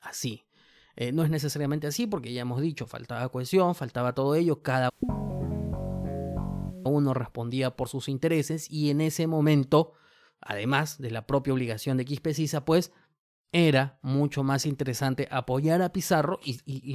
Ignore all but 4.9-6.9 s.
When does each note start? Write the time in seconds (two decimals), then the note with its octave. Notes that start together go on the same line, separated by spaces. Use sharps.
5.02 B3
5.09 F#1 G#3
5.30 F#3
5.40 E2 C#3
5.51 G#3
5.72 F#1 F#3
6.04 E2 C#3
6.36 F#1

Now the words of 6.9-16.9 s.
uno respondía por sus intereses y en ese momento, además de la propia obligación de Quispecisa, pues era mucho más interesante apoyar a Pizarro y